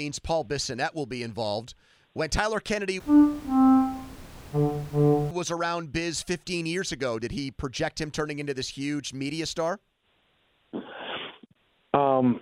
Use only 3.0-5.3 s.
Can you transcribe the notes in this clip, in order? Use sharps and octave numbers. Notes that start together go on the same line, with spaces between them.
D4
C4
D3
D3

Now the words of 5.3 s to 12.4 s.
was around Biz 15 years ago, did he project him turning into this huge media star? Um,